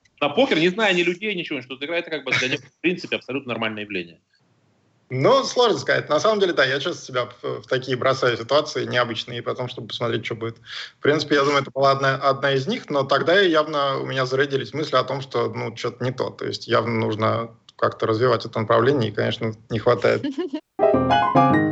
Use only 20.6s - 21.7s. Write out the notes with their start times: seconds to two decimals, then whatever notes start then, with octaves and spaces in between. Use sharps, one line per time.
20.79 G4 G#4 D#5 E5
20.93 E1 C4 D6
21.10 F5 G#5 F#6 F#7
21.22 B5 C6
21.34 C#3 C4 F5 G#5 D6
21.50 G#2 D#3 A#6